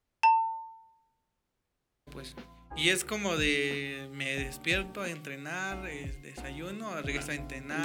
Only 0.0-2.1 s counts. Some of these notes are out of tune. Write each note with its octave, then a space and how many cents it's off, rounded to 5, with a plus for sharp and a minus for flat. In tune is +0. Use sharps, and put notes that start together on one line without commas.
A5 +35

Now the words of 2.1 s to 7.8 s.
pues. Y es como de me despierto a entrenar, desayuno, regreso a entrenar.